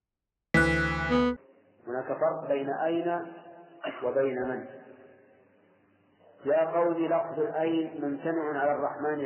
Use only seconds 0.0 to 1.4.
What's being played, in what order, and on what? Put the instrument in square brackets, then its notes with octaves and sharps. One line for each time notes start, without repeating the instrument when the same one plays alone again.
[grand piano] D2 C5 [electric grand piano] E3 [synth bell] F#6 B6
[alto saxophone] B3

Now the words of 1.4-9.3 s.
هناك فرق بين أين وبين من؟ يا قوم لفظ الأين ممتنع على الرحمن